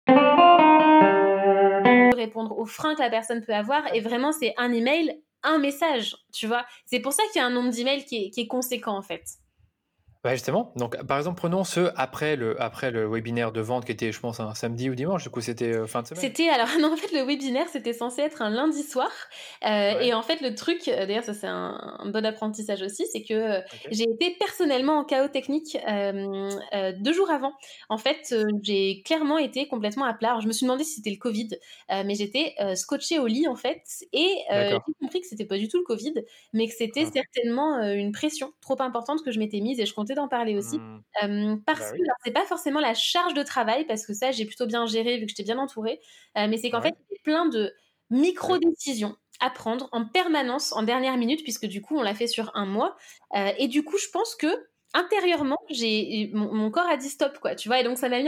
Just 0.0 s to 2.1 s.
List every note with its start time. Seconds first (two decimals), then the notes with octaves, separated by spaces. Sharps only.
0.09 C4
0.16 D4
0.38 F4
0.59 D#4
0.80 D#4
1.01 G3
1.85 B3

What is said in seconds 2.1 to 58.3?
répondre aux freins que la personne peut avoir. Et vraiment, c'est un email, un message. Tu vois. C'est pour ça qu'il y a un nombre d'emails qui est conséquent en fait. Bah justement, donc par exemple, prenons ceux après le, après le webinaire de vente qui était, je pense, un samedi ou dimanche, du coup c'était euh, fin de semaine. C'était, alors non, en fait, le webinaire c'était censé être un lundi soir. Euh, Et en fait, le truc, euh, d'ailleurs, ça c'est un, bon apprentissage aussi, c'est que euh, j'ai été personnellement en chaos technique deux jours avant. En fait, j'ai clairement été complètement à plat. Alors, je me suis demandé si c'était le Covid, mais j'étais scotché au lit en fait. Et j'ai compris que c'était pas du tout le Covid, mais que c'était ah. certainement une pression trop importante que je m'étais mise et je comptais d'en parler aussi. Mmh. Euh, parce bah que c'est pas forcément la charge de travail, parce que ça, j'ai plutôt bien géré vu que j'étais bien entourée. Euh, mais c'est qu'en fait, il y a plein de micro-décisions à prendre en permanence en dernière minute, puisque du coup, on l'a fait sur un mois. Euh, et du coup, je pense que intérieurement, j'ai mon, corps a dit stop quoi, tu vois, et donc ça m'a mis